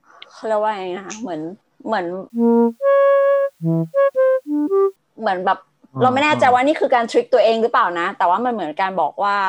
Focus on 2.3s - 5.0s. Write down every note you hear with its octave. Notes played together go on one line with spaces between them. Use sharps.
A#3
C#5
E3
C#5
C5
D4
G4